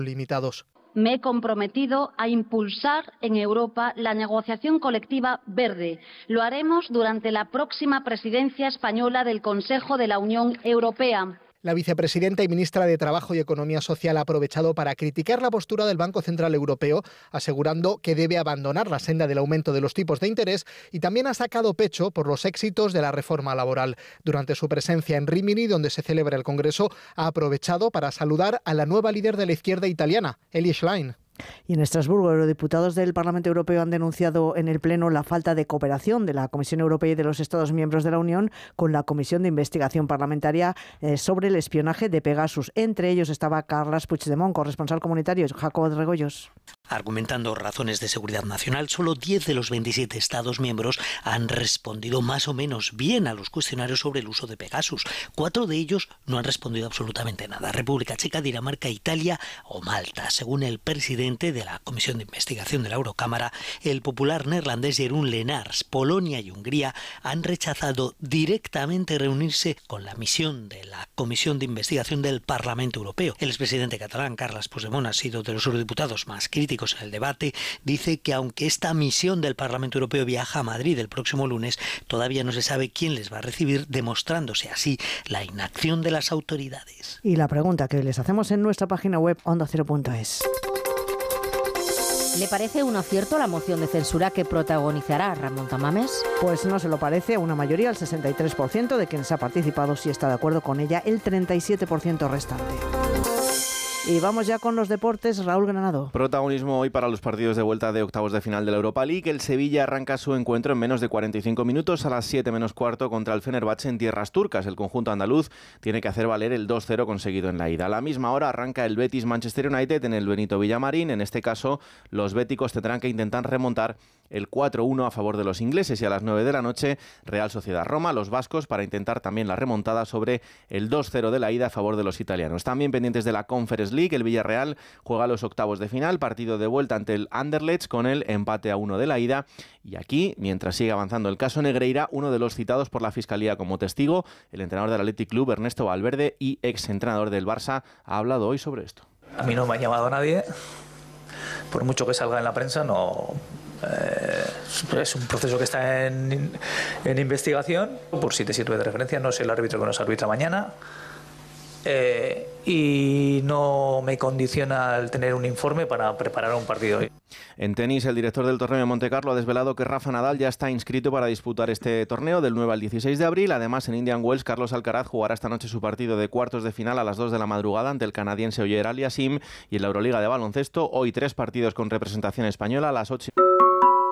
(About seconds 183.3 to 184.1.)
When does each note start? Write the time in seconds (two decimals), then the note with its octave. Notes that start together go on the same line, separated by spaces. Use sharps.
183.37 F#4 C#5 E6
183.60 C#6
183.82 B5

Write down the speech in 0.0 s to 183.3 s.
limitados. Me he comprometido a impulsar en Europa la negociación colectiva verde. Lo haremos durante la próxima presidencia española del Consejo de la Unión Europea. La vicepresidenta y ministra de Trabajo y Economía Social ha aprovechado para criticar la postura del Banco Central Europeo, asegurando que debe abandonar la senda del aumento de los tipos de interés y también ha sacado pecho por los éxitos de la reforma laboral. Durante su presencia en Rimini, donde se celebra el Congreso, ha aprovechado para saludar a la nueva líder de la izquierda italiana, Elie Schlein. Y en Estrasburgo, los diputados del Parlamento Europeo han denunciado en el Pleno la falta de cooperación de la Comisión Europea y de los Estados miembros de la Unión con la Comisión de Investigación Parlamentaria eh, sobre el espionaje de Pegasus. Entre ellos estaba Carles Puigdemont, corresponsal comunitario, Jacobo de Regoyos. Argumentando razones de seguridad nacional, solo 10 de los 27 Estados miembros han respondido más o menos bien a los cuestionarios sobre el uso de Pegasus. Cuatro de ellos no han respondido absolutamente nada. República Checa, Dinamarca, Italia o Malta. Según el presidente de la Comisión de Investigación de la Eurocámara, el popular neerlandés Jeroen Lenars. Polonia y Hungría han rechazado directamente reunirse con la misión de la Comisión de Investigación del Parlamento Europeo. El expresidente catalán, Carles Puigdemont, ha sido de los eurodiputados más críticos en el debate. Dice que aunque esta misión del Parlamento Europeo viaja a Madrid el próximo lunes, todavía no se sabe quién les va a recibir, demostrándose así la inacción de las autoridades. Y la pregunta que les hacemos en nuestra página web ondacero.es. ¿Le parece un acierto la moción de censura que protagonizará Ramón Tamames? Pues no se lo parece a una mayoría, el 63% de quienes ha participado sí está de acuerdo con ella, el 37% restante. Y vamos ya con los deportes, Raúl Granado. Protagonismo hoy para los partidos de vuelta de octavos de final de la Europa League. El Sevilla arranca su encuentro en menos de 45 minutos a las 7 menos cuarto contra el Fenerbahce en tierras turcas. El conjunto andaluz tiene que hacer valer el 2-0 conseguido en la ida. A la misma hora arranca el Betis Manchester United en el Benito Villamarín. En este caso, los béticos tendrán que intentar remontar el 4-1 a favor de los ingleses y a las 9 de la noche Real Sociedad Roma, los vascos para intentar también la remontada sobre el 2-0 de la ida a favor de los italianos. También pendientes de la Conference El Villarreal juega los octavos de final, partido de vuelta ante el Anderlecht con el empate a 1 de la ida y aquí, mientras sigue avanzando el caso Negreira, uno de los citados por la Fiscalía como testigo, el entrenador del Athletic Club Ernesto Valverde y ex entrenador del Barça ha hablado hoy sobre esto. A mí no me ha llamado nadie, por mucho que salga en la prensa, no, eh, es un proceso que está en, investigación. Por si te sirve de referencia, no sé el árbitro que nos arbitra mañana. Eh, y no me condiciona el tener un informe para preparar un partido. En tenis, el director del torneo de Monte Carlo ha desvelado que Rafa Nadal ya está inscrito para disputar este torneo del 9 al 16 de abril. Además, en Indian Wells, Carlos Alcaraz jugará esta noche su partido de cuartos de final a las 2 de la madrugada ante el canadiense Oyer Aliasim y en la Euroliga de baloncesto, hoy tres partidos con representación española a las 8